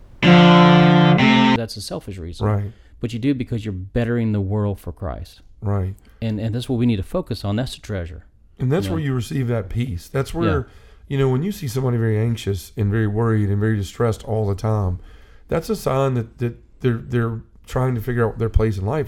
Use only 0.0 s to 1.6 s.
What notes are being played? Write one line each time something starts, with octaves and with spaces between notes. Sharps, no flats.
D3 F3
C3 A3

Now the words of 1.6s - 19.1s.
that's a selfish reason. Right. But you do because you're bettering the world for Christ. Right. And and that's what we need to focus on. That's the treasure. And that's Yeah. where you receive that peace. That's where, Yeah. you know, when you see somebody very anxious and very worried and very distressed all the time, that's a sign that, that they're they're trying to figure out their place in life.